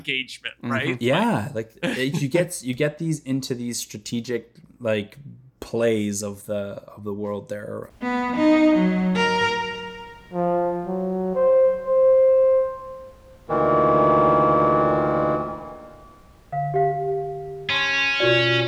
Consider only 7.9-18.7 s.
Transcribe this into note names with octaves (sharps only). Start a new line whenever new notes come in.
B3
D#4
F#3
A#4
F3
F#3
C5
C5
D2 A#2 D#3 E3
D3 F5
G4 F5
C#4 A5 C6 C#6
B2 F4 F#4 D5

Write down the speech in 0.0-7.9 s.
engagement, mm-hmm. right? yeah, like it- you get you get these into these strategic like plays of the of the world there.